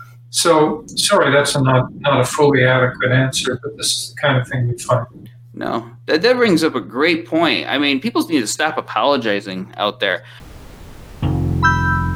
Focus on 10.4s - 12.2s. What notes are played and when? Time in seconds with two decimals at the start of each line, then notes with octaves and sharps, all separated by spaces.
11.22 F1 F2 D#3
11.63 B5 E6 G6